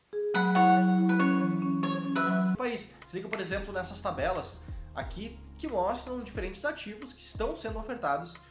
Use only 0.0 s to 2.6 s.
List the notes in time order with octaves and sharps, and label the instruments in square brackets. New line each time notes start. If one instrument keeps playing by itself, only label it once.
[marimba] G#4
[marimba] F#3 [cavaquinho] F#5 B5
[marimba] E4 [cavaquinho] C#5 F#5
[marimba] F#3
E4
[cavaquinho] B4
[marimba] C#4 [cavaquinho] C#5
[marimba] E3
C#4
[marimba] C#4 [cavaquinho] C#5
[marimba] C#4
[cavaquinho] B4 E5
[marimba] F#3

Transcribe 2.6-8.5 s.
país. Se liga, por exemplo, nessas tabelas aqui que mostram diferentes ativos que estão sendo ofertados